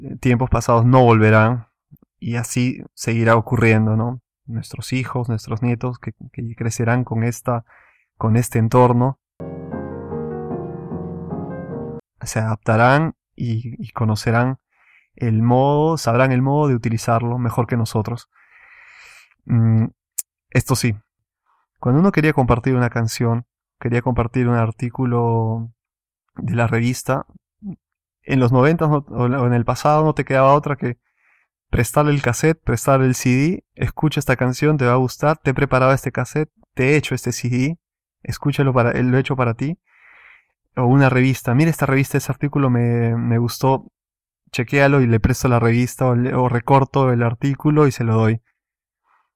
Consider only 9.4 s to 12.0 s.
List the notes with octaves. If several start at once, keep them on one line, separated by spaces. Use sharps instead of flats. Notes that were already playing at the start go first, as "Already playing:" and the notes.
Already playing: F2 C3 D#3 C#5
F2 C#3 F3 G#3 C5
A#4
D#2 D#3 A#3 G#4
F#4
F1 F2 D#3 F#3 F4
F1 F2 D#3 A#3 F#4
G#1 F#2 C#3 F3 G#4
C5
F1 D#2 D#3 A#3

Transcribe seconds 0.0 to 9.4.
tiempos pasados no volverán y así seguirá ocurriendo, ¿no? Nuestros hijos, nuestros nietos que, crecerán con, esta, con este entorno,